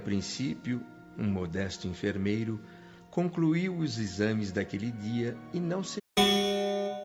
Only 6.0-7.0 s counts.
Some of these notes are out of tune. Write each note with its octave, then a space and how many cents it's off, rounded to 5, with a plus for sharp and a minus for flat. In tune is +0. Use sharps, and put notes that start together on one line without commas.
G3 +40 F#4 +0